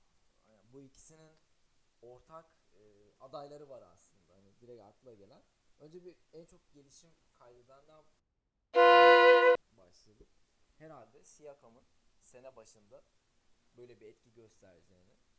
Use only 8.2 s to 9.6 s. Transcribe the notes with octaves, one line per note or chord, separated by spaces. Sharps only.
F4 B4